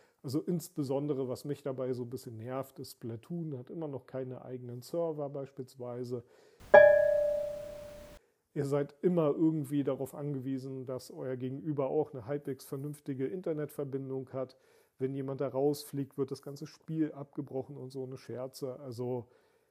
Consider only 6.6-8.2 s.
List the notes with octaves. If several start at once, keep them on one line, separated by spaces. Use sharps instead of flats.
D5 D#5 G#5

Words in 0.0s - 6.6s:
Also insbesondere, was mich dabei so ein bisschen nervt, ist Splatoon hat immer noch keine eigenen Server beispielsweise.